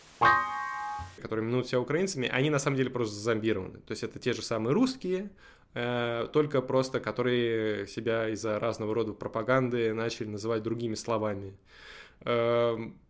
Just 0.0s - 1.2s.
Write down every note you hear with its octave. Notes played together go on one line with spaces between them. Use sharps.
G#5 C6 C#6 D#6 G6 A#6